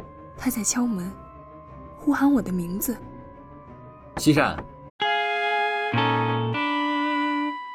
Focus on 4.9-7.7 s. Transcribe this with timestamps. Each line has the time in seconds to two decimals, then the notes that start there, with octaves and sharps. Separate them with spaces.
5.02 G#4 F5 G#5
5.94 A#2 C#4 D#4 A4
6.54 D4 B5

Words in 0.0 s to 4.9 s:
他在敲门，呼喊我的名字。西善，